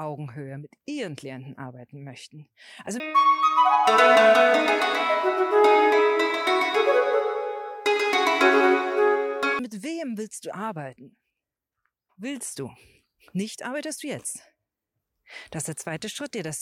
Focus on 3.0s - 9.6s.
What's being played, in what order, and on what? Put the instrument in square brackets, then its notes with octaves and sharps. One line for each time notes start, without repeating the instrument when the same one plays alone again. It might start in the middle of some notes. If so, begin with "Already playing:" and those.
Already playing: [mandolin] D#4
[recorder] C#6
D#6
B5
F#5
G#5
F#5
[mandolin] A3
[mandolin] B3 [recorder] E5
[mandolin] A3
B3
D#4
G#4
F#4
E4
[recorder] D#5
F#4
F#4
G#4
[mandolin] D#4
E4
E4
E4
F#4
F#4
[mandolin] G#4 [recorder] A4
[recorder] C#5
B4
A4
[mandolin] G#4
G#4
F#4
E4
[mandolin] C#4 [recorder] F#4
[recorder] G#4
F#4
G#4
[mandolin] C#4